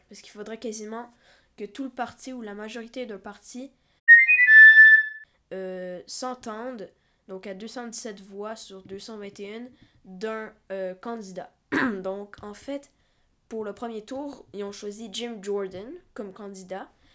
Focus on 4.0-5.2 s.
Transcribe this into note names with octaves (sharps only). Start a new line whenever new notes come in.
A#6
C7
D#7
B6
A6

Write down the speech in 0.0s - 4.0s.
Parce qu'il faudrait quasiment que tout le parti ou la majorité d'un parti